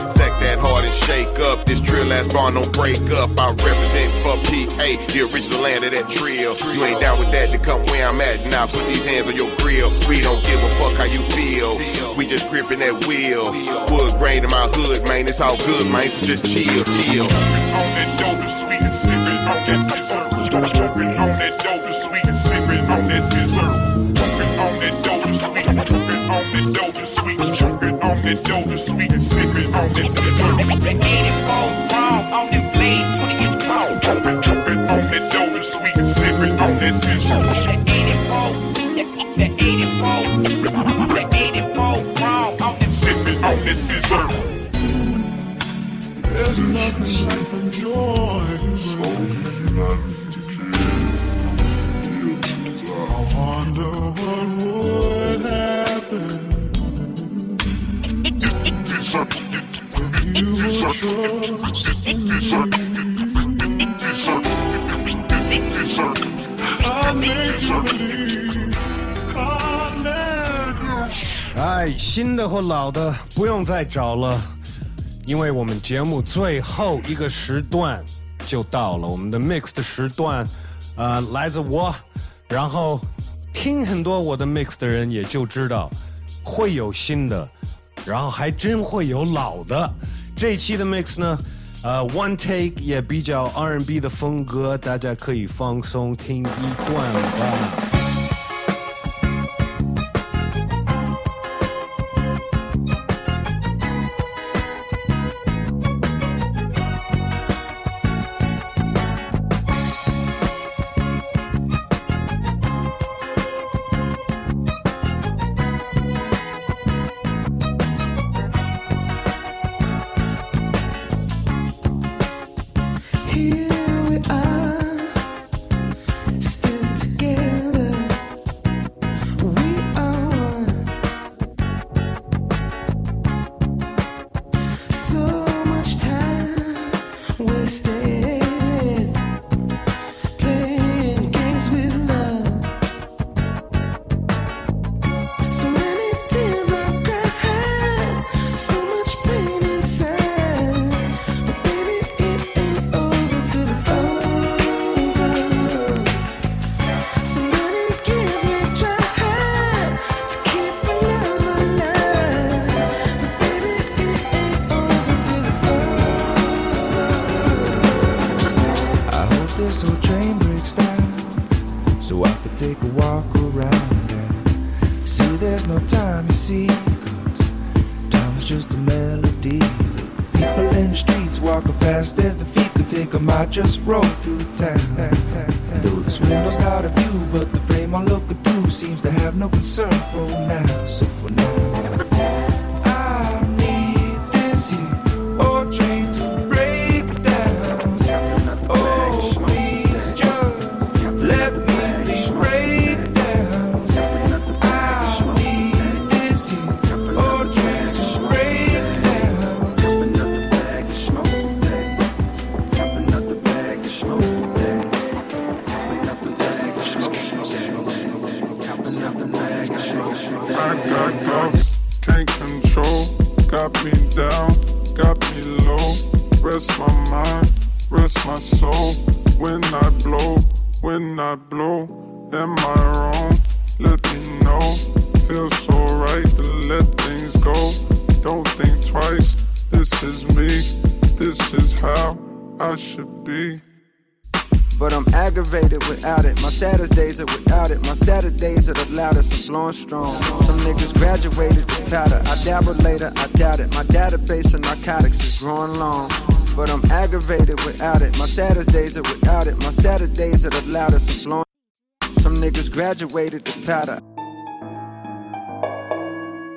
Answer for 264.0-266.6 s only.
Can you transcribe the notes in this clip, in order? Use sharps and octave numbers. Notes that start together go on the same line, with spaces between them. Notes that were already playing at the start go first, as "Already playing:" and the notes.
Already playing: A1
D#3 A5
G#5
A1
G#5
G#2 G#5
G5
G#1
C#5
E3 C#5